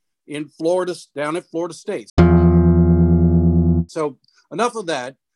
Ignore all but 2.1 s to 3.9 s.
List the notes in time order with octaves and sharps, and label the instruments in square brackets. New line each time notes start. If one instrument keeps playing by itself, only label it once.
[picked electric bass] E2 F3